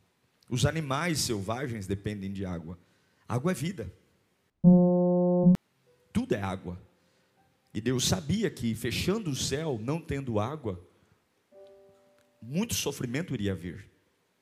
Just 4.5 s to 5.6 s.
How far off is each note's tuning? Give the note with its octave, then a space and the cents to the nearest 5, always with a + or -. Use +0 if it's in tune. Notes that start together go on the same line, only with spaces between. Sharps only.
F3 +35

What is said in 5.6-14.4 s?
tudo é água. E Deus sabia que fechando o céu, não tendo água, muito sofrimento iria vir.